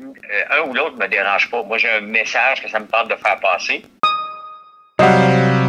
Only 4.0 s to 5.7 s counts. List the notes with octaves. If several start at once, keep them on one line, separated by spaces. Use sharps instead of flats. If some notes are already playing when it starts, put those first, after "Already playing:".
D#6
C3 F#3 G3 C5 D#5 F5 F#5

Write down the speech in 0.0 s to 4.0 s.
euh, un ou l'autre me dérange pas. Moi, j'ai un message que ça me parle de faire passer